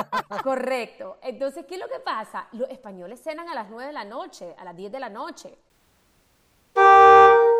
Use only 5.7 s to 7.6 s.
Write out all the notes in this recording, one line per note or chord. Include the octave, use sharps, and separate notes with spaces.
G4 A#4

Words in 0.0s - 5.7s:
Correcto. Entonces, ¿qué es lo que pasa? Los españoles cenan a las 9 de la noche, a las 10 de la noche,